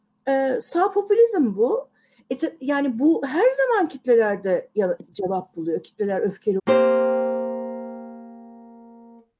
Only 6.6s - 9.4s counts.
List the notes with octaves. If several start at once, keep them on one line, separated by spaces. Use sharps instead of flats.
A#3 C4 G4 C5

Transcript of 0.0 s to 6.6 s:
e, sağ popülizm bu. E, yani bu her zaman kitlelerde cevap buluyor. Kitleler öfkeli